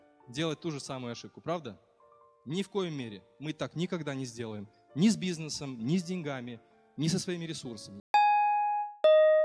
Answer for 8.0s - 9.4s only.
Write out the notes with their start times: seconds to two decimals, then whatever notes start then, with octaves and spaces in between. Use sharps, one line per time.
8.14 G#5
9.04 D#5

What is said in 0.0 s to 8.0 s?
делать ту же самую ошибку, правда? Ни в коем мере мы так никогда не сделаем. Ни с бизнесом, ни с деньгами, ни со своими ресурсами.